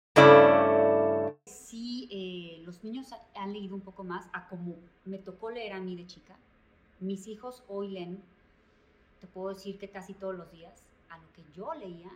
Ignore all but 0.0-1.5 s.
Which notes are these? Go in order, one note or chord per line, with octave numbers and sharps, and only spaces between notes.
G2 C#3 A3 C#4 E4 D5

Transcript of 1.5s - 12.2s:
sí, eh, los niños han leído un poco más a como me tocó leer a mí de chica. Mis hijos hoy leen, te puedo decir que casi todos los días, a lo que yo leía